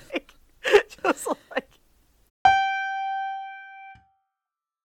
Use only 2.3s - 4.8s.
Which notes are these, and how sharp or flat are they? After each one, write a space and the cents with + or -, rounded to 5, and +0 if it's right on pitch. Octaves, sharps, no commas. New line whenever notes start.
G5 -15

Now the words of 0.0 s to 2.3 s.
like, just like,